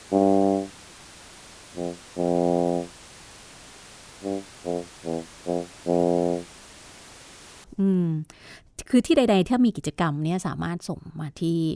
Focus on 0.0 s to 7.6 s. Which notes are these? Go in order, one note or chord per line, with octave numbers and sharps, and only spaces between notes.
G2
F2
F2
G2
F2
E2
F2
F2